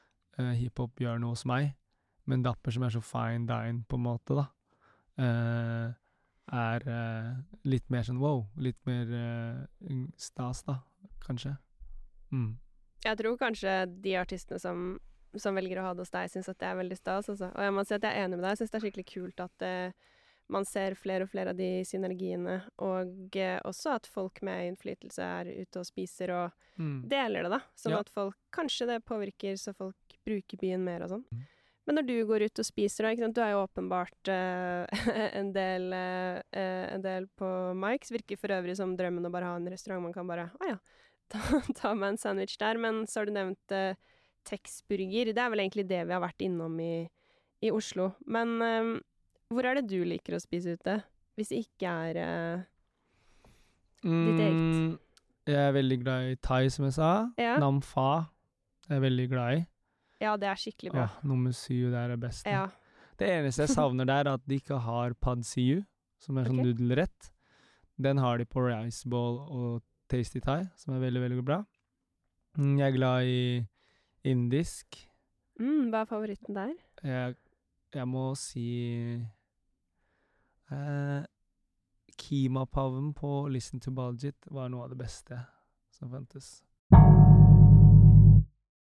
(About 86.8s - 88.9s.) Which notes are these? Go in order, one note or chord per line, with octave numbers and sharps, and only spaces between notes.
G#1 D3 F#3